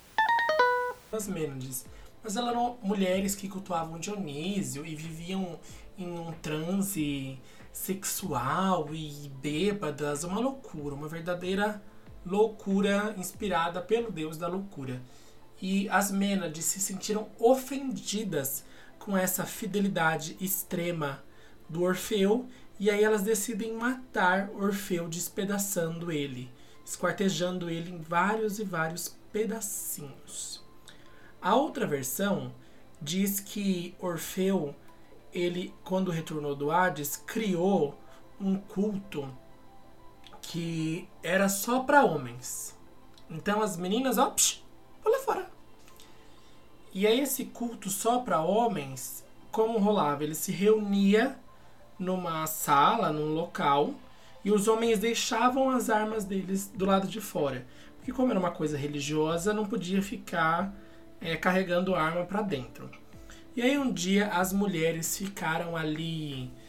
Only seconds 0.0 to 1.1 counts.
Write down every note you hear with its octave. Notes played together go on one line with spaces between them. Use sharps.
A5
A#5
A#5
D#5
B4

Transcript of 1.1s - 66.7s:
as Mênades. Mas elas eram mulheres que cultuavam Dionísio e viviam em um transe sexual e bêbadas, uma loucura, uma verdadeira loucura inspirada pelo deus da loucura. E as Mênades se sentiram ofendidas com essa fidelidade extrema do Orfeu, e aí elas decidem matar Orfeu despedaçando ele, esquartejando ele em vários e vários pedacinhos. A outra versão diz que Orfeu, ele quando retornou do Hades, criou um culto que era só para homens. Então as meninas, ó, psh, lá fora. E aí esse culto só para homens, como rolava? Ele se reunia numa sala, num local, e os homens deixavam as armas deles do lado de fora. Porque como era uma coisa religiosa, não podia ficar é, carregando arma para dentro. E aí um dia as mulheres ficaram ali